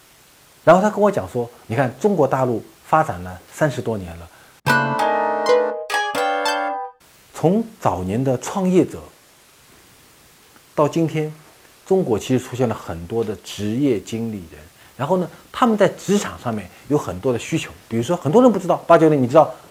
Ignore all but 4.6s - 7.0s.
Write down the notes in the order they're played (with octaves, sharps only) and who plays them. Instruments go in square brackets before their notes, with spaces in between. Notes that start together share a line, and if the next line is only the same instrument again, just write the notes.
[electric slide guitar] C#3 A#3 [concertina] A3 D4 [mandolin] C5 B5 F#6
[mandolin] D#4 [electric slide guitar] A#4 D#5 G#5
[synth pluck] B4 C6
[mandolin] G#4 D5 G#5
[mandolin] B3 G5 [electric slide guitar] D4 [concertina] C#5 F5
[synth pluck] A5 G6